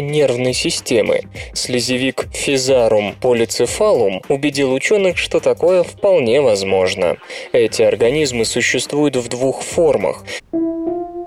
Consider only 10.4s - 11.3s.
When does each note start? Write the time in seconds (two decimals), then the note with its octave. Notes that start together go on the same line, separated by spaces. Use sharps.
10.53 E4
10.87 F4